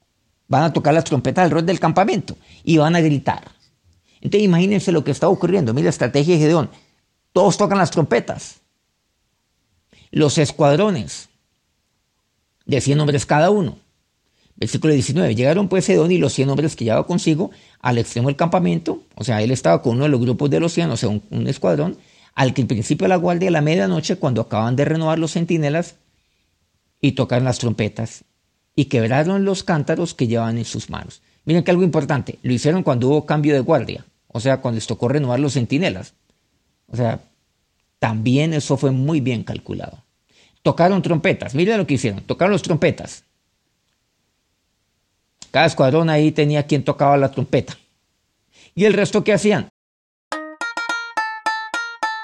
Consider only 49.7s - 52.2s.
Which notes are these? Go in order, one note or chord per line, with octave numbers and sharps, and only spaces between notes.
D#4
A#4
A#4
A#4
A4
A4
A#4
A4